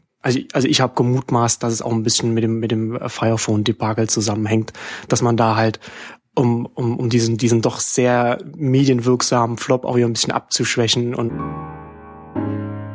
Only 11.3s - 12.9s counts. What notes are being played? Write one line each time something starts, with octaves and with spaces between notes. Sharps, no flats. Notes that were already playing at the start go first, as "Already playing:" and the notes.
Already playing: D#2 C#3 F3 G#3 C#4
C#6
G#2 G#3 C#4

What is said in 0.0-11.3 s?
also ich, also ich habe gemutmaßt, dass es auch ein bisschen mit dem mit dem Firephone-Debakel zusammenhängt, dass man da halt um, um, um diesen, diesen doch sehr medienwirksamen Flop auch wieder ein bisschen abzuschwächen und,